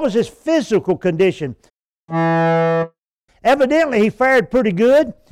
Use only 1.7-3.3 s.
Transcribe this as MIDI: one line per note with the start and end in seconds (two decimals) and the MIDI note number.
2.11 2.82 52